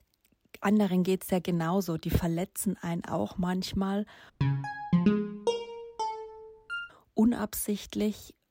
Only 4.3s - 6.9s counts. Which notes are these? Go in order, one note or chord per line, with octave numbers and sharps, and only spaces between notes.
C#3
G#5
F3
G#3
A#4
A4
F6